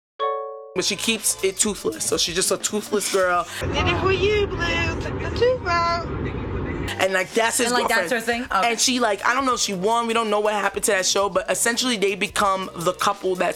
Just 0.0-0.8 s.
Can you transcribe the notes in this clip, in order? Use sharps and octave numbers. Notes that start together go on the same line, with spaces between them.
A4 C#5 D5 F#5 C#6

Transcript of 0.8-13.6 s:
But she keeps it toothless, so she's just a toothless girl. Did it for you, Blue. The tooth out. And like that's his And, like, girlfriend. that's her thing? Okay. And she like I don't know she won. We don't know what happened to that show, but essentially they become the couple that